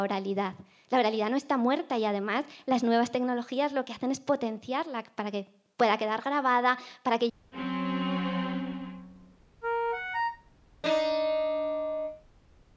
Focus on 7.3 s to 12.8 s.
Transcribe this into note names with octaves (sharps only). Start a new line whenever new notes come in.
F#3 C4 C#4
A#4
F#5
A#5
D4 D#4